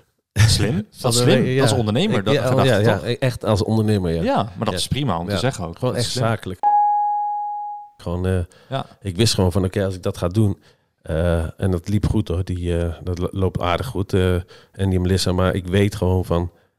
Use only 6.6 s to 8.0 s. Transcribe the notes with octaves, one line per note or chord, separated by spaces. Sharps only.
G#5